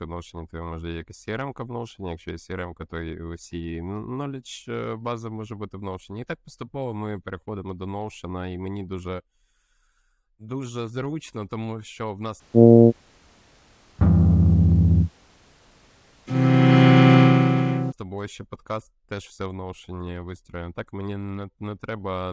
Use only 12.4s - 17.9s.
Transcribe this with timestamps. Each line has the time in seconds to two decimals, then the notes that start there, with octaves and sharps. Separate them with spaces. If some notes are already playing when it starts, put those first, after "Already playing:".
12.55 A#2
14.01 E2 G2 E3 F3
16.32 C3 E3 F#3